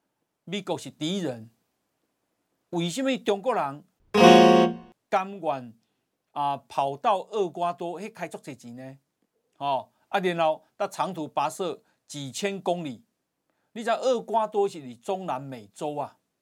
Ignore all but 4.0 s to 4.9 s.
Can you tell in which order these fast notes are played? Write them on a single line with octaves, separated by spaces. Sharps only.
G#3 A#3 F3 F#4 C#4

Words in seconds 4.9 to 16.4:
甘愿啊跑到厄瓜多去开足这钱呢？哦，啊，然后他长途跋涉几千公里，你知道厄瓜多是离中南美洲啊，